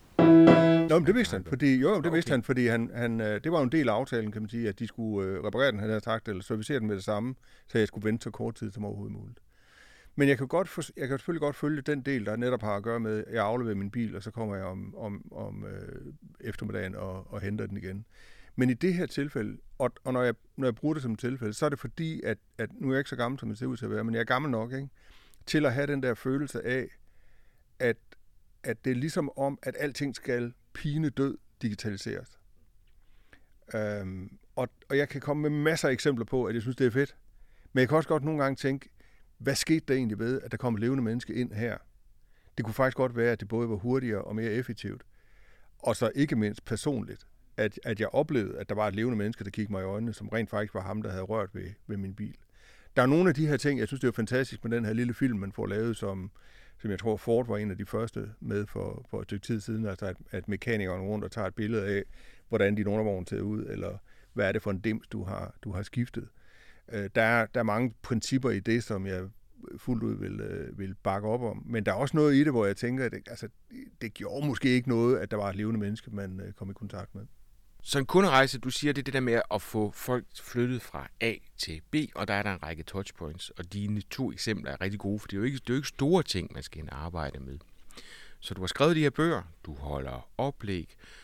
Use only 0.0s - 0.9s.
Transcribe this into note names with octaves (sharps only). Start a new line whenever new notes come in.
E3 E4
E3 E4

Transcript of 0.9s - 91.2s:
Nå, men det vidste han, fordi, jo, det okay. vidste han, fordi han, han, øh, det var jo en del af aftalen, kan man sige, at de skulle øh, reparere den, her sagt, eller servicere den med det samme, så jeg skulle vente så kort tid som overhovedet muligt. Men jeg kan, godt for, jeg kan selvfølgelig godt følge den del, der netop har at gøre med, at jeg afleverer min bil, og så kommer jeg om, om, om øh, eftermiddagen og, og henter den igen. Men i det her tilfælde, og, og når, jeg, når jeg bruger det som et tilfælde, så er det fordi, at, at nu er jeg ikke så gammel, som jeg ser ud til at være, men jeg er gammel nok, ikke? til at have den der følelse af, at det er ligesom om, at alting skal pine død digitaliseres. Øhm, og, og jeg kan komme med masser af eksempler på, at jeg synes, det er fedt. Men jeg kan også godt nogle gange tænke, hvad skete der egentlig ved, at der kom et levende menneske ind her? Det kunne faktisk godt være, at det både var hurtigere og mere effektivt. Og så ikke mindst personligt, at, at jeg oplevede, at der var et levende menneske, der kiggede mig i øjnene, som rent faktisk var ham, der havde rørt ved, ved min bil. Der er nogle af de her ting, jeg synes, det er fantastisk med den her lille film, man får lavet, som, som jeg tror Ford var en af de første med for, for et stykke tid siden, altså at, at mekanikeren rundt og tager et billede af, hvordan din undervogn ser ud, eller hvad er det for en dims, du har, du har skiftet. Øh, der, er, der er mange principper i det, som jeg fuldt ud vil, øh, vil bakke op om. Men der er også noget i det, hvor jeg tænker, at det, altså, det gjorde måske ikke noget, at der var et levende menneske, man øh, kom i kontakt med. Så en kunderejse, du siger, det er det der med at få folk flyttet fra A til B, og der er der en række touchpoints, og dine to eksempler er rigtig gode, for det er jo ikke, det er jo ikke store ting, man skal arbejde med. Så du har skrevet de her bøger, du holder oplæg,